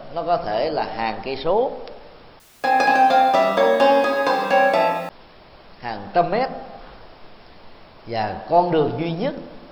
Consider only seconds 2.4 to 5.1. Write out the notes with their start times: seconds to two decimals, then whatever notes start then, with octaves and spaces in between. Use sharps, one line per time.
2.64 C4 G#5
2.80 G#5
2.87 C4
2.95 G5
3.10 C4 F5
3.34 G3 E5
3.57 A#3 C#5
3.80 C#4 C5
4.04 C#4 G#4
4.27 G3 C5
4.50 C4 C#5
4.73 F3 E5